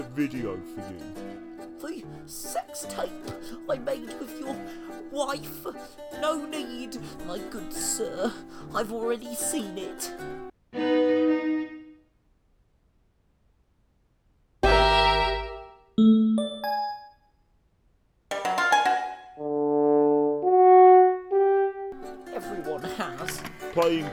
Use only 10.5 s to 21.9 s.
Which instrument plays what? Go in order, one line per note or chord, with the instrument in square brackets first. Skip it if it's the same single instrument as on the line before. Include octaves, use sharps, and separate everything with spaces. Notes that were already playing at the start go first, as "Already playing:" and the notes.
[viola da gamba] B3 D#4 B4
D#4
[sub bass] G#1 [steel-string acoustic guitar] G4 [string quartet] A#4 E5
[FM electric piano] A3
D5
G#5
[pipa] G3
F#3
F4
G#5
F#4
[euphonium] D3
F#4
G4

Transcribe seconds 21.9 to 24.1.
Everyone has. Playing